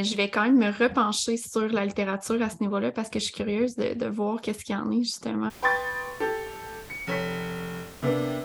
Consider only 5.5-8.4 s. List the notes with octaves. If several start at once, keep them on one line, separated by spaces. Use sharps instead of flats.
B4 G5 C6 C#6 D#6 A6
G4 A4
C#7
F1 C#5 B6
C3 A#3 B3 D4